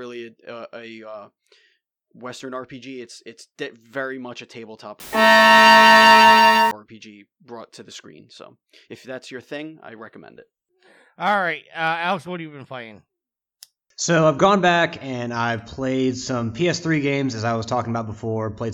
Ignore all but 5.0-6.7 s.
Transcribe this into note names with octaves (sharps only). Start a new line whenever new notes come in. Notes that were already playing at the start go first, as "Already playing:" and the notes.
A3 A#5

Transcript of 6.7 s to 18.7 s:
RPG brought to the screen. So if that's your thing, I recommend it. All right, uh, Alex, what have you been playing? So I've gone back and I've played some PS3 games, as I was talking about before. Played